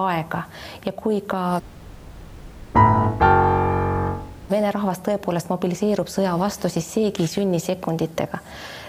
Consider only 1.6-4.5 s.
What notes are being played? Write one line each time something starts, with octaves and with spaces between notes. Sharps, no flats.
G1 A2 A#5 B5
F#1 F#4 G5 A5 F6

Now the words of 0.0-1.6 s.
aega ja kui ka